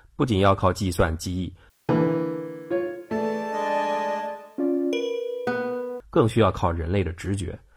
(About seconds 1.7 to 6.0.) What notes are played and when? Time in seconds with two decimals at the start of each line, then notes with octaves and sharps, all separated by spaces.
1.89 D3 E3 A#3
2.70 F4 C#5
3.11 E3 A3 G#4 D5 A5
3.52 G#3 D4 D5 D#5 G#5
4.58 C#4 F4 D5
4.93 A#4 B4
5.47 B3